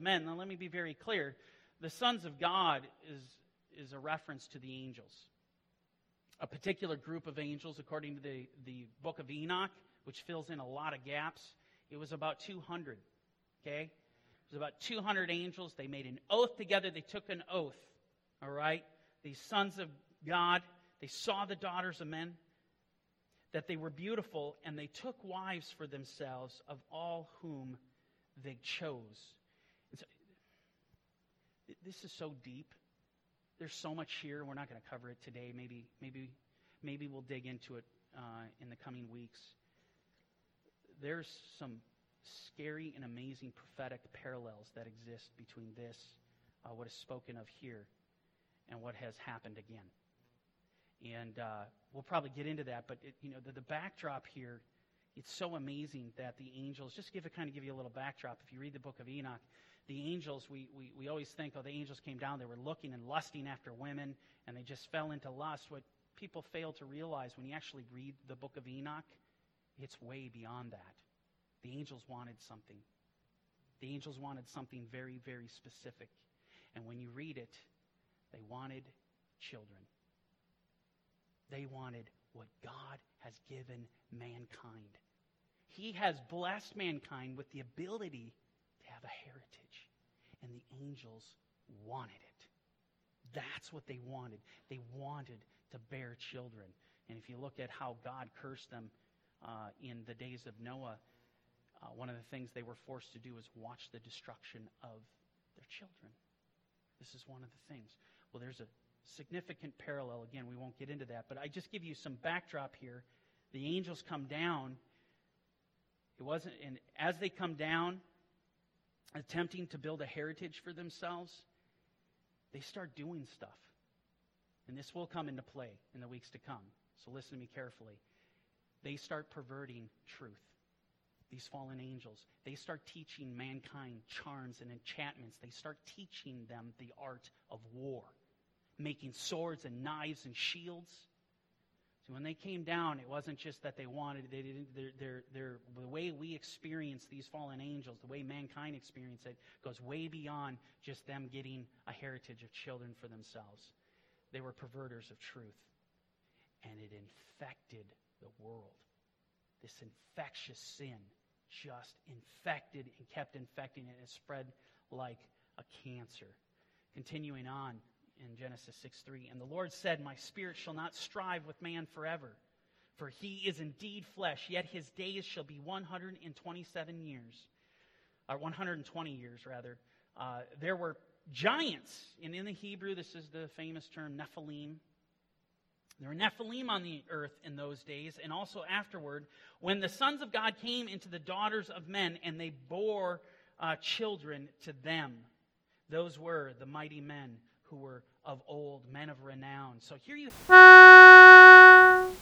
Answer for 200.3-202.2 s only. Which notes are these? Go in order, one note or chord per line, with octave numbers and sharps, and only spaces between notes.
F#4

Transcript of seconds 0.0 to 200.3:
men. Now let me be very clear. The sons of God is, is a reference to the angels. A particular group of angels, according to the, the book of Enoch, which fills in a lot of gaps, it was about 200. Okay? It was about 200 angels. They made an oath together. They took an oath. All right? These sons of God they saw the daughters of men, that they were beautiful, and they took wives for themselves of all whom they chose. So, this is so deep. There's so much here. We're not going to cover it today. Maybe, maybe, maybe we'll dig into it uh, in the coming weeks. There's some scary and amazing prophetic parallels that exist between this, uh, what is spoken of here, and what has happened again. And uh, we'll probably get into that. But, it, you know, the, the backdrop here, it's so amazing that the angels, just give it kind of give you a little backdrop. If you read the book of Enoch, the angels, we, we, we always think, oh, the angels came down, they were looking and lusting after women, and they just fell into lust. What people fail to realize when you actually read the book of Enoch, it's way beyond that. The angels wanted something. The angels wanted something very, very specific. And when you read it, they wanted children. They wanted what God has given mankind. He has blessed mankind with the ability have a heritage, and the angels wanted it. That's what they wanted. They wanted to bear children. And if you look at how God cursed them uh, in the days of Noah, uh, one of the things they were forced to do is watch the destruction of their children. This is one of the things. Well, there's a significant parallel. Again, we won't get into that, but I just give you some backdrop here. The angels come down. It wasn't, and as they come down, attempting to build a heritage for themselves, they start doing stuff. And this will come into play in the weeks to come. So listen to me carefully. They start perverting truth. These fallen angels. They start teaching mankind charms and enchantments. They start teaching them the art of war making swords and knives and shields. So when they came down, it wasn't just that they wanted, they didn't, the way we experience these fallen angels, the way mankind experience it, goes way beyond just them getting a heritage of children for themselves. They were perverters of truth. And it infected the world. This infectious sin just infected and kept infecting it. It spread like a cancer. Continuing on, in Genesis 6 3. And the Lord said, My spirit shall not strive with man forever, for he is indeed flesh, yet his days shall be 127 years, or 120 years, rather. Uh, there were giants, and in the Hebrew, this is the famous term Nephilim. There were Nephilim on the earth in those days, and also afterward, when the sons of God came into the daughters of men, and they bore uh, children to them. Those were the mighty men who were of old, men of renown. So here you